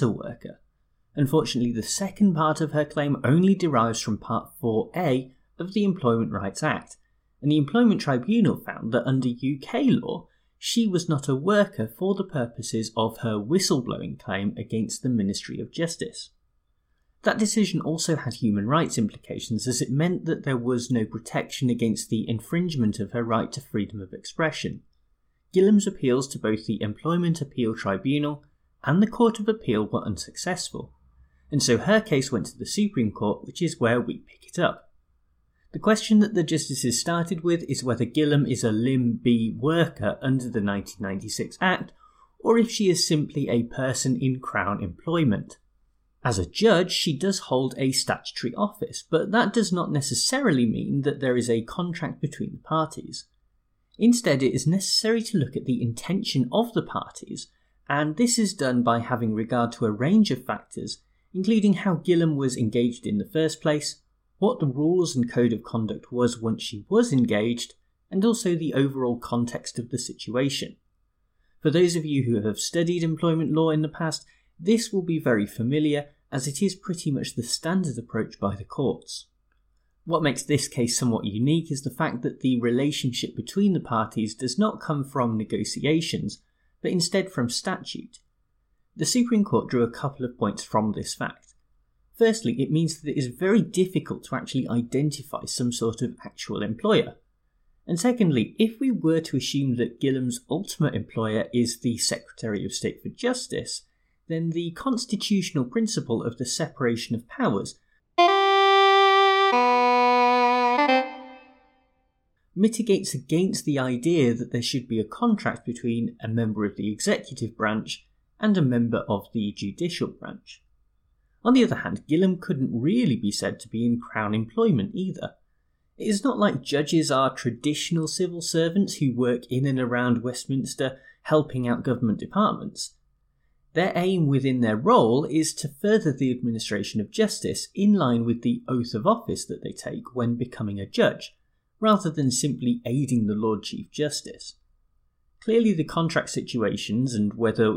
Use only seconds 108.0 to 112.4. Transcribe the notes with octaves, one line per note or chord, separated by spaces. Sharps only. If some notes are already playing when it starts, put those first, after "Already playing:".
F4
G4
B3
D4
C4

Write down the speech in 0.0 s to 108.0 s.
a worker. Unfortunately, the second part of her claim only derives from Part 4A of the Employment Rights Act, and the Employment Tribunal found that under UK law, she was not a worker for the purposes of her whistleblowing claim against the Ministry of Justice. That decision also had human rights implications as it meant that there was no protection against the infringement of her right to freedom of expression. Gilham's appeals to both the Employment Appeal Tribunal and the Court of Appeal were unsuccessful, and so her case went to the Supreme Court, which is where we pick it up. The question that the justices started with is whether Gilham is a Limb B worker under the 1996 Act, or if she is simply a person in Crown employment. As a judge, she does hold a statutory office, but that does not necessarily mean that there is a contract between the parties. Instead, it is necessary to look at the intention of the parties, and this is done by having regard to a range of factors, including how Gilham was engaged in the first place, what the rules and code of conduct was once she was engaged, and also the overall context of the situation. For those of you who have studied employment law in the past, this will be very familiar as it is pretty much the standard approach by the courts. What makes this case somewhat unique is the fact that the relationship between the parties does not come from negotiations, but instead from statute. The Supreme Court drew a couple of points from this fact. Firstly, it means that it is very difficult to actually identify some sort of actual employer. And secondly, if we were to assume that Gilham's ultimate employer is the Secretary of State for Justice, then the constitutional principle of the separation of powers